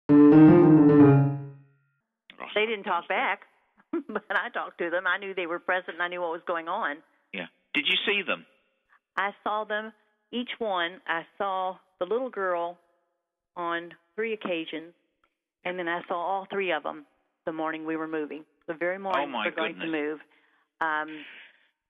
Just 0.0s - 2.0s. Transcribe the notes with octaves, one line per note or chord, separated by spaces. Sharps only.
D3
D#3
F3
D#3
D3
D3
C#3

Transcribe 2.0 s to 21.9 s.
Gosh, They didn't talk back, but I talked to them. I knew they were present and I knew what was going on. Yeah. Did you see them? I saw them each one. I saw the little girl on three occasions, and then I saw all three of them the morning we were moving. The very morning Oh, my we were going to move. Um,